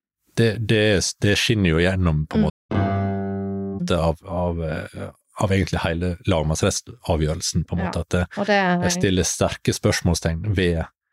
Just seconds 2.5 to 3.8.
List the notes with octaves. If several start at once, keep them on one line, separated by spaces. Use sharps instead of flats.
E2 G2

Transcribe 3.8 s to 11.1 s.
måte av, av, eh, av, egentlig hele lagmannsrettsavgjørelsen, på en måte, ja, at det, det stiller sterke spørsmålstegn ved